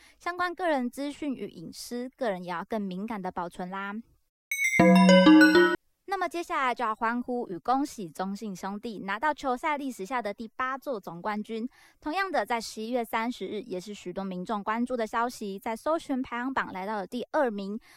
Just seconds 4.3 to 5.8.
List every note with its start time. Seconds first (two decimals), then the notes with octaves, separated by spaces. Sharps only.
4.51 C#7
4.64 C7
4.79 F#3
4.95 B5
5.09 C#5
5.26 D#4
5.41 F#6
5.55 F4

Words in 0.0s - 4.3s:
相关个人资讯与隐私，个人也要更敏感的保存啦。